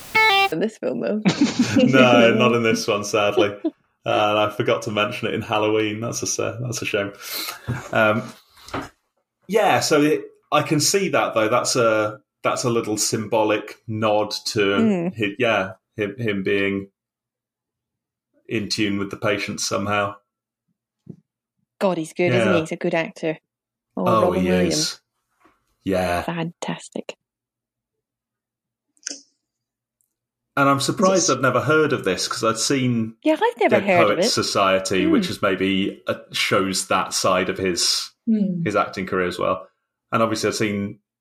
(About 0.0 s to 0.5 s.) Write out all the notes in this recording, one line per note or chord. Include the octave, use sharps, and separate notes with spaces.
A4
G4